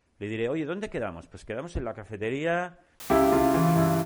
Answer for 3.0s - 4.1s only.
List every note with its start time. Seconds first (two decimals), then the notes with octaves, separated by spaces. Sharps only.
3.10 C#2 E4 G4
3.32 C#2 F4
3.54 E3 F4
3.76 G2 E4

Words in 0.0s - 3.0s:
Le diré, oye, ¿dónde quedamos? Pues quedamos en la cafetería